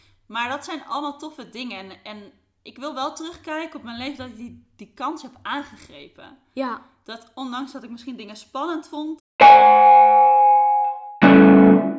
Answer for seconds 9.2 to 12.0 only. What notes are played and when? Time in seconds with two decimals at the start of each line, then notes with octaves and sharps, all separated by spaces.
9.41 C5 F#5 G#5
11.23 G3 A3 B3 C#4 E4